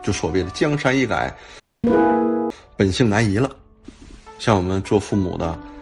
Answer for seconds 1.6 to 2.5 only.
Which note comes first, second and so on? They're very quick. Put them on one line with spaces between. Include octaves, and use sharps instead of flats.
A#3 B4 E4 G#4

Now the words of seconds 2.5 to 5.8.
本性难移了。像我们做父母的，